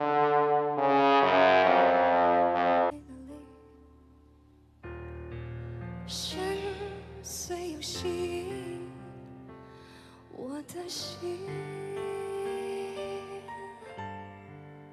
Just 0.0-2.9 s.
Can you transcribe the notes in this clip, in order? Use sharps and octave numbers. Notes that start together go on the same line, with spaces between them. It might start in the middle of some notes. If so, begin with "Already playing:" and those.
Already playing: D3
C#3
F#2
F2
F2